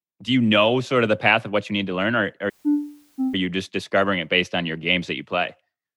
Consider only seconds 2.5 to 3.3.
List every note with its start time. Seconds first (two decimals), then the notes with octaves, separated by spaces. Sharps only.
2.65 D4
3.18 C4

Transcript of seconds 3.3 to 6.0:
you just discovering it based on your games that you play?